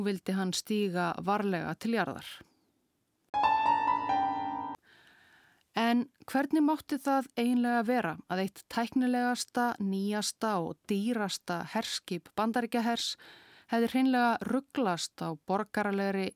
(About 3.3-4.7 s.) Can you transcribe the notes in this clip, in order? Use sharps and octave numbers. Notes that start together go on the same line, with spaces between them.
G#5
A5
A#5
B5
G5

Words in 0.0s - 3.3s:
vildi hann stíga varlega til jarðar.